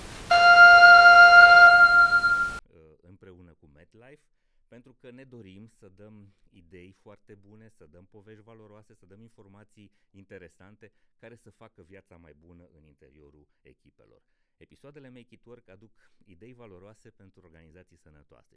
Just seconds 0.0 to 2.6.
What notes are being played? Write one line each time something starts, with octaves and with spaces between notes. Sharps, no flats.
F5 F6